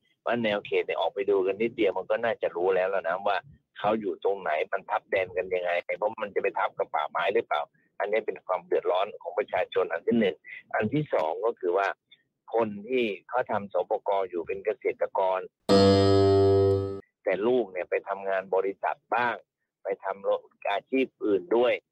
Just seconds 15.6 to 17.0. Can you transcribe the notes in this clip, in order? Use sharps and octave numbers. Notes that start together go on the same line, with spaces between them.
G2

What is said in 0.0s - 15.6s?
ว่าแนวเขตเนี่ยออกไปดูกันนิดเดียวมันก็น่าจะรู้แล้วแล้วนะว่าเขาอยู่ตรงไหนมันทับแดนกันยังไงเพราะมันจะไปทับกับป่าไม้หรือเปล่าอันนี้เป็นความเดือดร้อนของประชาชนอันที่หนึ่งอันที่สองก็คือว่าคนที่เขาทำสปกอยู่เป็นเกษตรกร